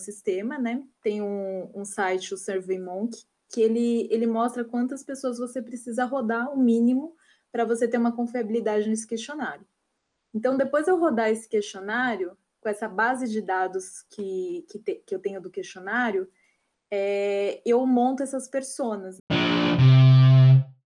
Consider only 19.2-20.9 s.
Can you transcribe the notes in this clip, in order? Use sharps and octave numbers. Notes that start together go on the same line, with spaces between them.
F3 D4
C3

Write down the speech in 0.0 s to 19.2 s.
sistema, né? Tem um, um site, o SurveyMonkey, que ele, ele mostra quantas pessoas você precisa rodar o mínimo para você ter uma confiabilidade nesse questionário. Então, depois eu rodar esse questionário, com essa base de dados que, que, te, que eu tenho do questionário, é, eu monto essas personas,